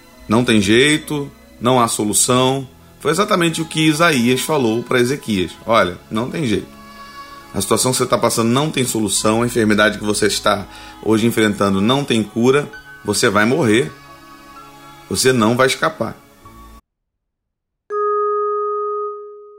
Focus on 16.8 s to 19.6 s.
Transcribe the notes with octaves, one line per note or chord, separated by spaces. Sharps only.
G#4 D#6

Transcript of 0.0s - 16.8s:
não tem jeito, não há solução. Foi exatamente o que Isaías falou para Ezequias: olha, não tem jeito. A situação que você está passando não tem solução, a enfermidade que você está hoje enfrentando não tem cura, você vai morrer. Você não vai escapar.